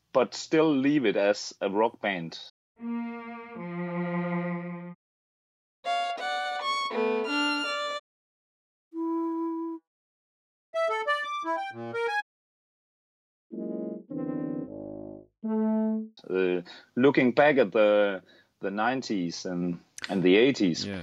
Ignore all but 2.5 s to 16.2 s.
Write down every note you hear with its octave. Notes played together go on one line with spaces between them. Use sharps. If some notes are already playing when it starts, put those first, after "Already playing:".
A#3
F3
C#5 F5
D5 F#5
C#6
A3 B3
D4 F6
D5
E4
E5
A4
D5
D6
E4
G5
A#2
A#4
G#5
F#3 G#3 A#3 C#4 E4 F4
F#2 D3 E3 B3 C4 D4
G#1
A3